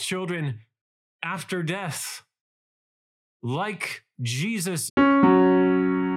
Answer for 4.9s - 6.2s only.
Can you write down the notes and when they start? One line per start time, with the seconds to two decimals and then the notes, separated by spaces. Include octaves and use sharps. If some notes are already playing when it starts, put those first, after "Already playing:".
4.97 C#4
5.23 F#3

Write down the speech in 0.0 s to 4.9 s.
children, after death, like Jesus